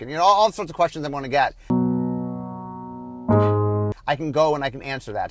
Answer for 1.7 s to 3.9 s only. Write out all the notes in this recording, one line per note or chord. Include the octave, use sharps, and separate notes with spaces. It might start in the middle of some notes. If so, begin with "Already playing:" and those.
Already playing: B2 F#3
G#2 G#3